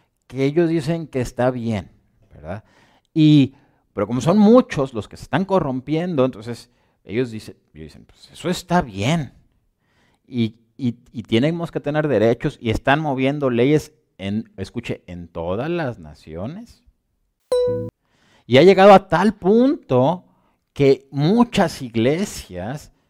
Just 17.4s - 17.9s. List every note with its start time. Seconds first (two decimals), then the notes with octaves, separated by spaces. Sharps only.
17.52 A1 B4
17.67 A2 F#3 B3 E4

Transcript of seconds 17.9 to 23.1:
Y ha llegado a tal punto que muchas iglesias,